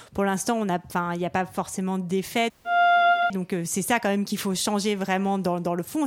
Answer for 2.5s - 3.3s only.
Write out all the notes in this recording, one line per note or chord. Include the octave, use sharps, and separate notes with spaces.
F5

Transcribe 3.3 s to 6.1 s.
Donc, euh, c'est ça quand même qu'il faut changer vraiment dans, dans le fond.